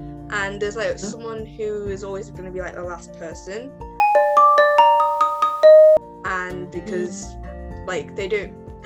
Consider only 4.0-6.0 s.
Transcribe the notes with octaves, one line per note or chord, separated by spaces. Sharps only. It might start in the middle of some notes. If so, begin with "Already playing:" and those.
Already playing: G#5
D5
D6
D5
A#5
D#6
D#6
D#6
D#5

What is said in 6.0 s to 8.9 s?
And because like they don't